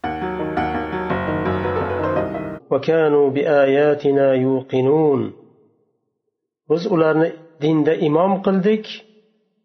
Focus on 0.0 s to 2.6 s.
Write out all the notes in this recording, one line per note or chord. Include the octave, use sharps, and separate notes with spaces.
D#2 F#5
F#3
D#3
D#2 F#5
D#2
F#3
F#1
D#3
F#2
F#3 B4
F#1 A4
B4
D#3 C5
C2 D#5
D#3 E5